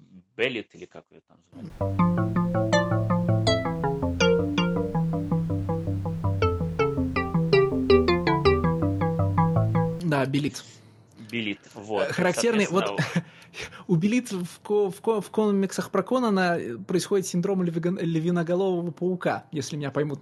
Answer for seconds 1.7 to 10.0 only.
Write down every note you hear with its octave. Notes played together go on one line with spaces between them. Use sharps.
G2
F3
A2
F3
A2
F3 D5
A2
F3
A2
F2 E5
E3
C#3
F2
F3 A#4
G2
F3 A#4
G2
E3
G2
E3
G2
E3
G2
E3
G2
F2 A4
E3
C#3 A4
F2
F2 G4
E3
C#3 G4
F2
E2 G4
F3 F4
D3 E4
E2 G4
E3
G2
E3
G2
E3
A2
E3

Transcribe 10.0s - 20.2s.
Да, Белит. Белит, вот. Характерный, вот у Белит в, в, в комиксах про Конана происходит синдром львиноголового паука, если меня поймут